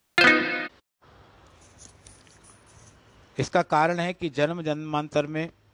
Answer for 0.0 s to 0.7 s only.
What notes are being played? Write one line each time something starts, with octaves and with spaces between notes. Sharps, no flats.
B3 D#4 F4 C5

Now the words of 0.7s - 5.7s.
इसका कारण है कि जन्म जन्मांतर में